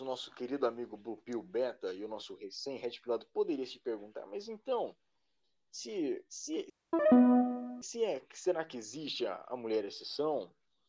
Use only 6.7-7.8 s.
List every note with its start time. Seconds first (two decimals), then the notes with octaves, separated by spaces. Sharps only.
6.93 E4
6.99 D5
7.05 D#5
7.12 B3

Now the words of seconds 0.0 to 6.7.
nosso querido amigo Blue Pill Beta e o nosso recém-red poderia se perguntar? Mas então, se, se,